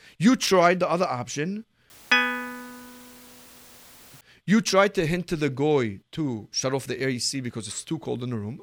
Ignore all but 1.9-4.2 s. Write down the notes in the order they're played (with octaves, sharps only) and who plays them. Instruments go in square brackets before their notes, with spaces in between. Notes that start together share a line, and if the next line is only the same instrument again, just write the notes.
[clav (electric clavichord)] B3 G#5